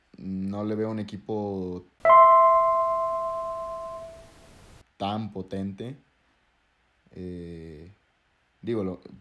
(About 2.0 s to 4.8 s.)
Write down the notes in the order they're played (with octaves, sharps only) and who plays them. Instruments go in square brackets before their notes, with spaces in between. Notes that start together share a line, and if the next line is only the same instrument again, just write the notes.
[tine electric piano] E5 C6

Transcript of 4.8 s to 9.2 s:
tan potente. Eh, digo, lo-